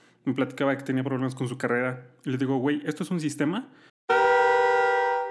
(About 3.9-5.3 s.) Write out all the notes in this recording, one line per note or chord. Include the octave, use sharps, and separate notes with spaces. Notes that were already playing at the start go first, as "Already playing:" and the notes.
G4 A#4 B4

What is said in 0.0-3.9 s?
me platicaba que tenía problemas con su carrera. Y le digo, güey, esto es un sistema